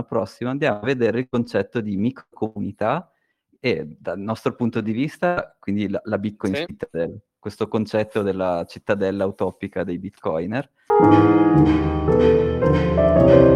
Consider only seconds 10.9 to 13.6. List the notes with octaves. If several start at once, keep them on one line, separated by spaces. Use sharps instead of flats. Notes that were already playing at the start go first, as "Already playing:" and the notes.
Already playing: G#4 A#4
G#2 E3
D#2 D#3
E2 B2 A4 B4
D#2 D3 F3 A#4 C5
D5 E5
C2 C3 E3 C#5 D#5
C5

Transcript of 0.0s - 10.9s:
prossima andiamo a vedere il concetto di microcomunità e dal nostro punto di vista, quindi la, la Bitcoin sì. Citadel questo concetto della cittadella utopica dei bitcoiner,